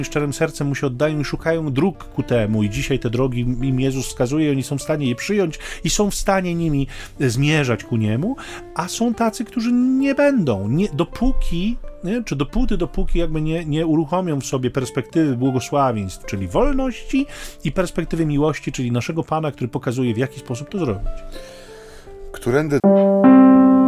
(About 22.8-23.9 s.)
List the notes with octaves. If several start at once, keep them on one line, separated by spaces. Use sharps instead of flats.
G3
C4